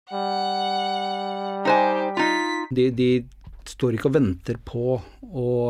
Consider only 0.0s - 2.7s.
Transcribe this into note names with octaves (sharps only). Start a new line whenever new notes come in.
G3 F#5
D#4 G4 C5 G#5
D#4 F4 B6